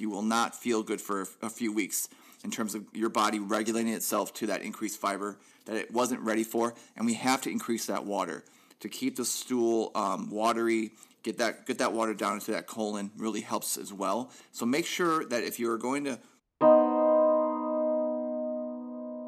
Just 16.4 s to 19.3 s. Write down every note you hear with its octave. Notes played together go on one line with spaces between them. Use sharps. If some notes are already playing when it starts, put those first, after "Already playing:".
B3 D#4 C5